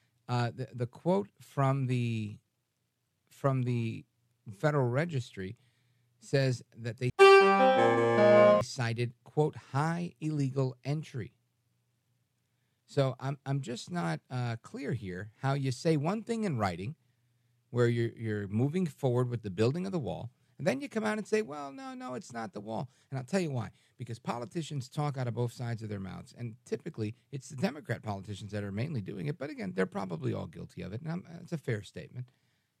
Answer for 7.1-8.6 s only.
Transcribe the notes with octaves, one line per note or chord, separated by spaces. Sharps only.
G4
G3
C4
A#2
A#2
G#3
F3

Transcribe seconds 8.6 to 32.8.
cited quote high illegal entry. So I'm I'm just not uh, clear here how you say one thing in writing, where you're you're moving forward with the building of the wall, and then you come out and say, well, no, no, it's not the wall. And I'll tell you why. Because politicians talk out of both sides of their mouths, and typically it's the Democrat politicians that are mainly doing it. But again, they're probably all guilty of it, and it's a fair statement.